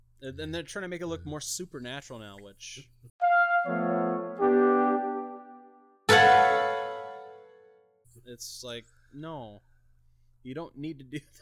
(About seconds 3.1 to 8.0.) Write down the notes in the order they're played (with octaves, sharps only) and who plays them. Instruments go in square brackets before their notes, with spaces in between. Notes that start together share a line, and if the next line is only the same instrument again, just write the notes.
[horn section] F5
F3 A3 B3 C#5
B3 D4 G4
[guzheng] A4 B4 C#5 F5 F#5